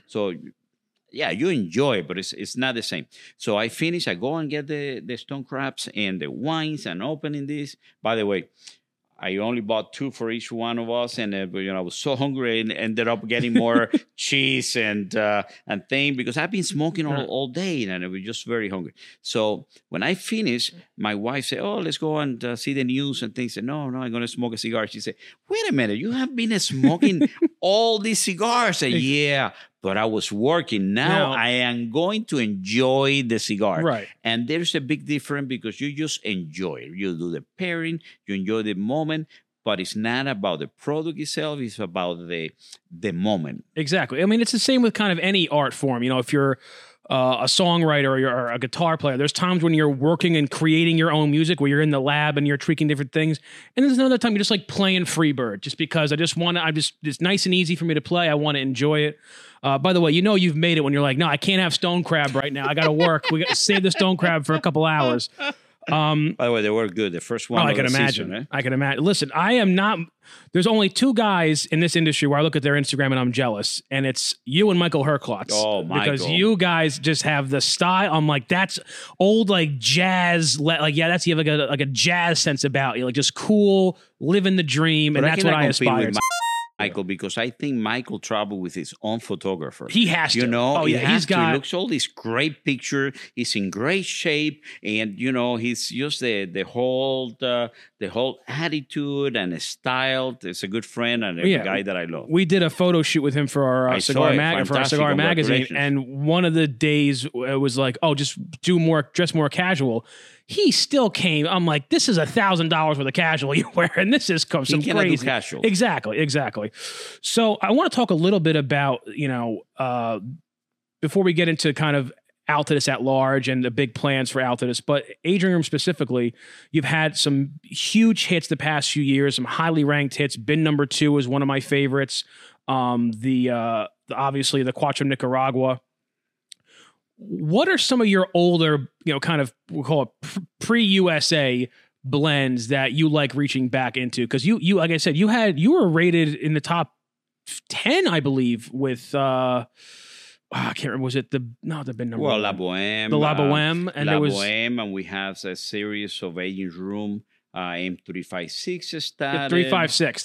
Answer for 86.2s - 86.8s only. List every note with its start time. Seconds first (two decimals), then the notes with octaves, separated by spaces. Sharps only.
86.21 C6
86.31 F5
86.40 A#5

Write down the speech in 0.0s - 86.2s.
So. Yeah, you enjoy it, but it's it's not the same. So I finish. I go and get the the stone crabs and the wines and opening this. By the way, I only bought two for each one of us, and uh, you know I was so hungry and ended up getting more cheese and uh, and thing because I've been smoking all, all day and I was just very hungry. So when I finished, my wife said, "Oh, let's go and uh, see the news and things." I said, "No, no, I'm going to smoke a cigar." She said, "Wait a minute, you have been smoking all these cigars?" I said, "Yeah." But I was working. Now Now- I am going to enjoy the cigar. right And there's a big difference because you just enjoy it. You do the pairing, you enjoy the moment, but it's not about the product itself, it's about the the moment. exactly i mean it's the same with kind of any art form you know if you're uh, a songwriter or a guitar player there's times when you're working and creating your own music where you're in the lab and you're tweaking different things and there's another time you're just like playing freebird just because i just want to i just it's nice and easy for me to play i want to enjoy it uh, by the way you know you've made it when you're like no i can't have stone crab right now i gotta work we gotta save the stone crab for a couple hours um, By the way, they were good. The first one. Oh, I can imagine. season, eh? I can imagine. Listen, I am not. There's only two guys in this industry where I look at their Instagram and I'm jealous, and it's you and Michael Herklots. Oh, because you guys just have the style. I'm like, that's old like jazz. Like, yeah, that's you have like a like a jazz sense about you, like just cool, living the dream, But and I that's what I aspire with to.